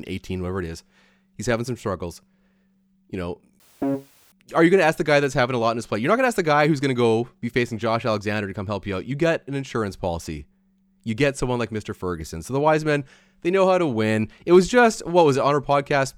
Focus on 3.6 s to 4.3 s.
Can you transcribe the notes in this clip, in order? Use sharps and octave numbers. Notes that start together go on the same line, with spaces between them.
C#3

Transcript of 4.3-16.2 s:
are you going to ask the guy that's having a lot in his plate? You're not going to ask the guy who's going to go be facing Josh Alexander to come help you out. You get an insurance policy. You get someone like Mr. Ferguson. So the wise men, they know how to win. It was just what was it on our podcast?